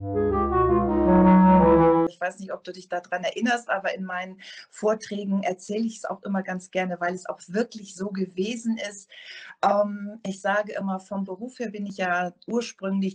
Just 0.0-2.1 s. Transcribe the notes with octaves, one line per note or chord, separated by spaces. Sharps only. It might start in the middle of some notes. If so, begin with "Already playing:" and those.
Already playing: G2
C#2 G#4
C#2 G4
B2 F#4
C#2 F4
C#2 D#4
F#3
F#3
C#2
E3 E4
E3